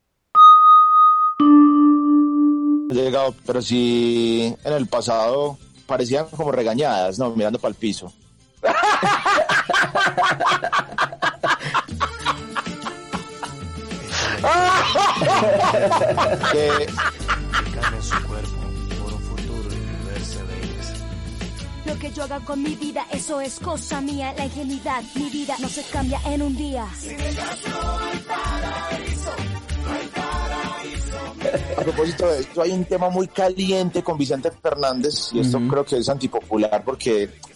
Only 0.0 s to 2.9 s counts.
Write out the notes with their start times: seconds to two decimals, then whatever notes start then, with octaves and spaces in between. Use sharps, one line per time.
0.35 D#6
1.40 D4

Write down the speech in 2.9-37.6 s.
llegado, pero sí en el pasado parecían como regañadas, ¿no? Mirando para el piso. Que que yo haga con mi vida, eso es cosa mía. La ingenuidad, mi vida no se cambia en un día. a propósito de esto, hay un tema muy caliente con Vicente Fernández, y esto creo que es antipopular porque